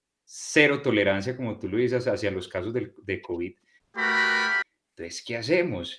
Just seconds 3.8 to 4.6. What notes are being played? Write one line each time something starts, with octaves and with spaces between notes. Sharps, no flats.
A3 F#4 G4 A#4 B4 B5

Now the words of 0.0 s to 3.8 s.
cero tolerancia, como tú lo dices, hacia los casos de, COVID,